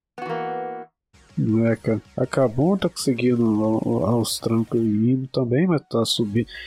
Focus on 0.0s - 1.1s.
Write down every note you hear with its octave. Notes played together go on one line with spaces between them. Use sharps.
E3 A#3 B3 F#4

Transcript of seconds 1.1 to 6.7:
Não é, cara? A tá conseguindo aos trancos e indo também, mas tá subindo,